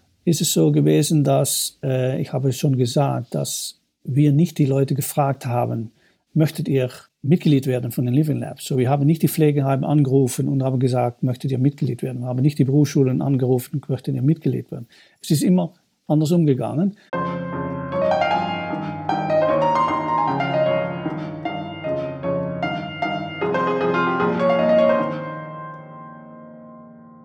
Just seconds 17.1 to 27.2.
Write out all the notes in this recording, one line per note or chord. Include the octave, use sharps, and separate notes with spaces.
F2 C#3 F3 C5
F2 C#3 F3
G2 F3 C#5
D#5
G5
F5
G2 F3 G#5
G2 D#3
G2 D#3 G5
D#5
C5
D#2 D#3 C#5
A#5
C6
D#2 D#3 C6
A#5
G#5
C#2 C#3 F3 G5
F5
D#5
C#2 C#3 F3 C#5
G2 D#3
G2 D#3 F5
F2 C#3 F3 D#5
F2 C#3 F3 C#5
G2 D#3 F5
G2 D#3 F5
C2 C3 F3 G#4
C5
G#4
C2 C3 F3 G#4
F4
G4
C2 A#2 F3 G#4
C#5
F5
C2 A#2 F3 D#5
D#5
C#5
C5
D#3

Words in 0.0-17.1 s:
ist es so gewesen, dass, äh, ich habe schon gesagt, dass wir nicht die Leute gefragt haben, möchtet ihr Mitglied werden von den Living Labs? So, wir haben nicht die Pflegeheime angerufen und haben gesagt, möchtet ihr Mitglied werden? Wir haben nicht die Berufsschulen angerufen und möchtet ihr Mitglied werden? Es ist immer andersrum gegangen.